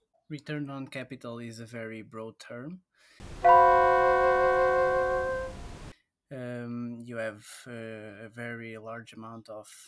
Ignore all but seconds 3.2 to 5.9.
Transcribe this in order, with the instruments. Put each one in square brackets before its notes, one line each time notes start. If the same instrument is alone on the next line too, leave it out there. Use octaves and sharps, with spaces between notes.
[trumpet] F#4 [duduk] C5 [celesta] F5 B5